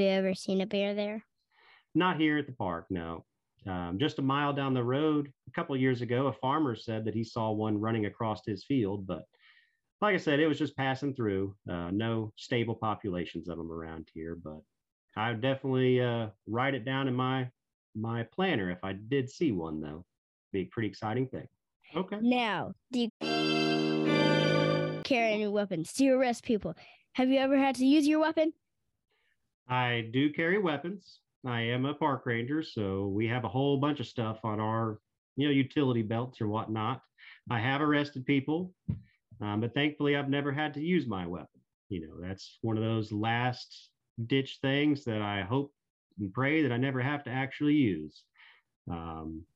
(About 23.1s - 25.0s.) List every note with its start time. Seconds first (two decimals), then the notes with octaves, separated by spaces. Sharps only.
23.22 D#2 F5 E6 G6
24.06 G#1 D4 D6 G6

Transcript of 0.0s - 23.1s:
you ever seen a bear there? Not here at the park, no. Um, just a mile down the road, a couple of years ago, a farmer said that he saw one running across his field. But like I said, it was just passing through. Uh, no stable populations of them around here. But I would definitely uh, write it down in my my planner if I did see one, though. Be a pretty exciting thing. Okay. Now, do you